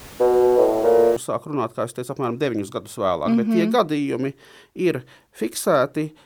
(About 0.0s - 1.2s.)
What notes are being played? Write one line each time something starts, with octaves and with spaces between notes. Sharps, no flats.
B2
A2
A#2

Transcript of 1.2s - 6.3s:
sāk runāt, kā es teicu, apmēram deviņus gadus vēlāk. Mm -hmm. Bet tie mhm. gadījumi ir fiksēti,